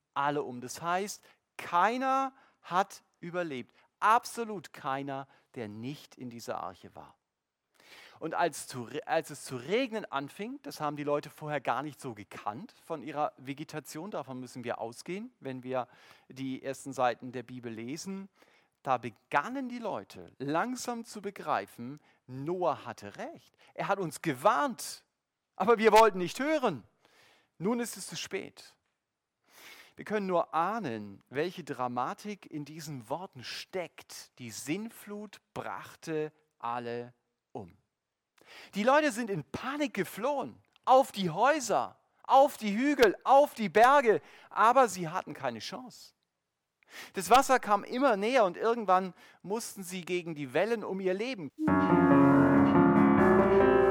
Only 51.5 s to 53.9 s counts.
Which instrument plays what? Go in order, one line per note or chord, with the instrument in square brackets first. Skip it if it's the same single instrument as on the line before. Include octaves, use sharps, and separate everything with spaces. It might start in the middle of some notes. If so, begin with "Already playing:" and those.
[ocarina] D#4
[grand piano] F#2 [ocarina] D4
[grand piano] F3 [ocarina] C#4
[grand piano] C#3
G1
G#2
F3
[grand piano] G#2 [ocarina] C#4
[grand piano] A#1 [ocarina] F#4
[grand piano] G3 [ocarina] G4
[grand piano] C4 [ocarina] F#4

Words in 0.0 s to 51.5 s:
alle um. Das heißt, keiner hat überlebt. Absolut keiner, der nicht in dieser Arche war. Und als, zu, als, es zu regnen anfing, das haben die Leute vorher gar nicht so gekannt von ihrer Vegetation, davon müssen wir ausgehen, wenn wir die ersten Seiten der Bibel lesen, da begannen die Leute langsam zu begreifen, Noah hatte recht. Er hat uns gewarnt, aber wir wollten nicht hören. Nun ist es zu spät. Wir können nur ahnen, welche Dramatik in diesen Worten steckt. Die Sinnflut brachte alle um. Die Leute sind in Panik geflohen, auf die Häuser, auf die Hügel, auf die Berge, aber sie hatten keine Chance. Das Wasser kam immer näher und irgendwann mussten sie gegen die Wellen um ihr Leben